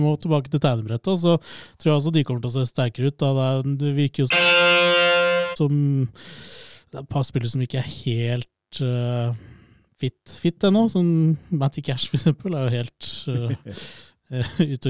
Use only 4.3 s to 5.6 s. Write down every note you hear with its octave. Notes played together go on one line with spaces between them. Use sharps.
C5 F5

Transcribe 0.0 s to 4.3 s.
må tilbake til tegnebrettet. Så tror jeg også de kommer til å se sterkere ut. Da. Det, virker jo